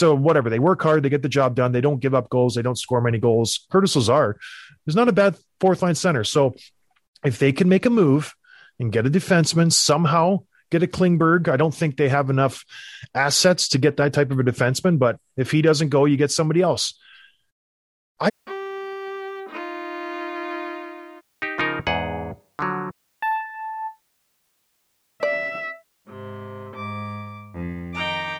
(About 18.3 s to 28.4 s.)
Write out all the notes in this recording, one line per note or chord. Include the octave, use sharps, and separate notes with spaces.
G4
D#4 F4
D#4 G4
C#3 F3 D#4 F4 A#4
E2 G#2 G#4 F#5
D3 F3 F#3
A5
D5 E5
G#2 C3
G#2 D6
F2
D#3 D#4 G5 A#5 D6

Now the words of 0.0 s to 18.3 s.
a whatever. They work hard, they get the job done, they don't give up goals, they don't score many goals. Curtis Lazar is not a bad fourth line center. So if they can make a move and get a defenseman somehow, get a Klingberg. I don't think they have enough assets to get that type of a defenseman, but if he doesn't go, you get somebody else. I,